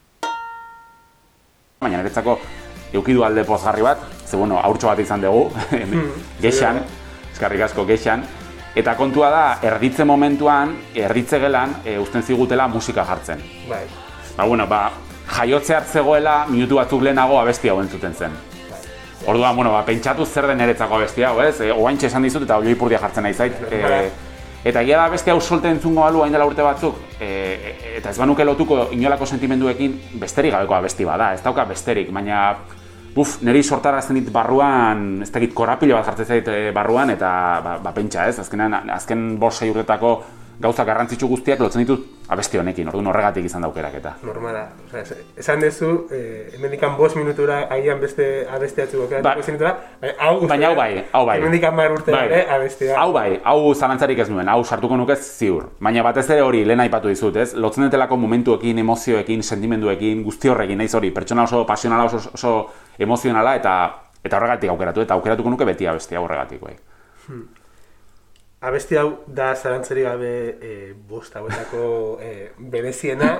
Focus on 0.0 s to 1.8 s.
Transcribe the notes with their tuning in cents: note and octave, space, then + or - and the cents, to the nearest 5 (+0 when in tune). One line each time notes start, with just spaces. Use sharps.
A#4 -20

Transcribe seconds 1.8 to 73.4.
baina niretzako eduki du alde pozgarri bat, ze bueno, aurtxo bat izan dugu, hmm, gexan, eskarrik asko gexan, eta kontua da, erditze momentuan, erditze gelan, e, usten zigutela musika jartzen. Bai. Ba, bueno, ba, jaiotze hartzegoela, minutu batzuk lehenago abesti hau entzuten zen. Orduan, bueno, ba, pentsatu zer den eretzako abesti hau, ez? E, Oaintxe esan dizut eta olio ipurdia jartzen nahi zait. E, Eta egia da beste hau solte entzungo balu hain dela urte batzuk, e, e, eta ez banuke lotuko inolako sentimenduekin besterik gabeko abesti bada, ez dauka besterik, baina Uf, niri sortarazten dit barruan, ez dakit korapilo bat jartzen zait eh, barruan, eta ba, ba pentsa ez, azkenean, azken bost sei urtetako gauza garrantzitsu guztiak lotzen ditut abesti honekin, orduan horregatik izan daukerak eta. Normala, o sea, esan dezu, eh, hemendikan bost minutura agian beste abesti atzu gokeatuko ba, hau baina hau bai, hau bai. Hemendikan mar urte bai. ere abestia. Hau bai, hau zalantzarik ez nuen, hau sartuko nukez ziur. Baina batez ere hori lehen aipatu dizut, ez? Lotzen detelako momentuekin, emozioekin, sentimenduekin, guzti horrekin, naiz hori, pertsona oso pasionala oso, oso emozionala eta eta horregatik aukeratu eta aukeratuko nuke beti abestia horregatik bai. Hmm. Abesti hau da zarantzari gabe e, bost hauetako e, bereziena.